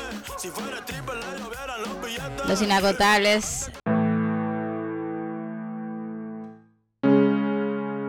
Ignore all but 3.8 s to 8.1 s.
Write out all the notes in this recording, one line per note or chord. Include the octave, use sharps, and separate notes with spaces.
A2 E3 A3
C#3 G#3 C#4